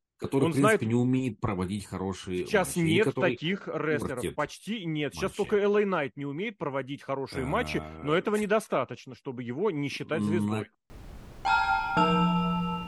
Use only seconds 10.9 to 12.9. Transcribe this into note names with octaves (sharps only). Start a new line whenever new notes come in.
G5 A5 A#5 F6
F3 A5 E6 F7